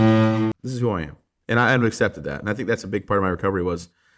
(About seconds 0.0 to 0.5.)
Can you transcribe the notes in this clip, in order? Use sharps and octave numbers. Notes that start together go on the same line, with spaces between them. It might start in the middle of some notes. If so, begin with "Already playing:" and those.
Already playing: A2